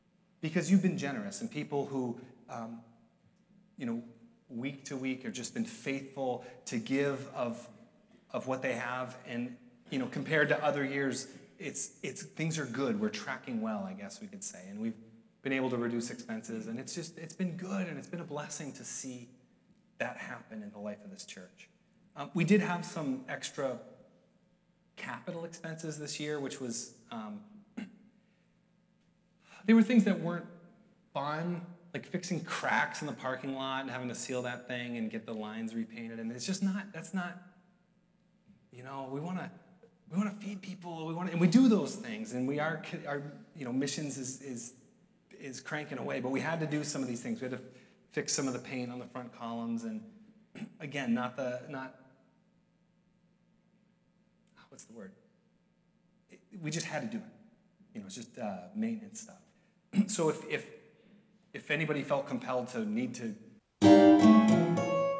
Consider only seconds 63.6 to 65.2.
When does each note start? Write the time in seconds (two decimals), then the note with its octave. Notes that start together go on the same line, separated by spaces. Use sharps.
63.82 D#4 E4 G4 D5 F5
64.19 A3 C#4 E5
64.48 E3 F3
64.77 C#5